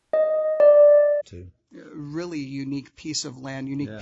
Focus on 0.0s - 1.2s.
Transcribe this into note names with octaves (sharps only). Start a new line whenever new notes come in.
D#5
D5